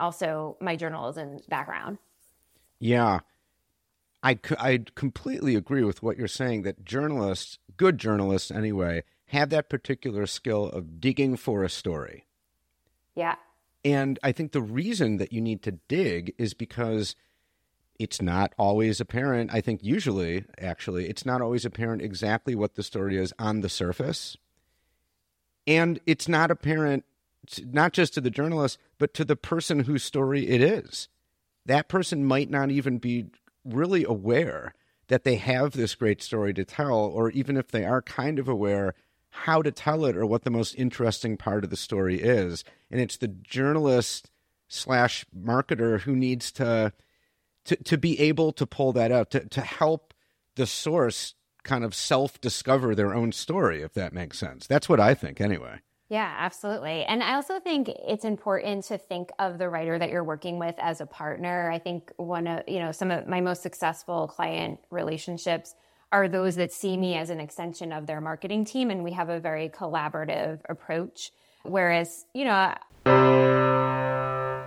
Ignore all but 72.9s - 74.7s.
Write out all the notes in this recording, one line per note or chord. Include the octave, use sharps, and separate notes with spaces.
C3 C5 D5 B5